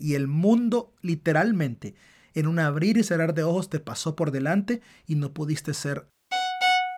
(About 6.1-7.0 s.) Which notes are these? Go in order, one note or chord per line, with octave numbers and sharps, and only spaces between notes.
F#5
F#5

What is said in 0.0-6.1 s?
Y el mundo literalmente en un abrir y cerrar de ojos te pasó por delante y no pudiste ser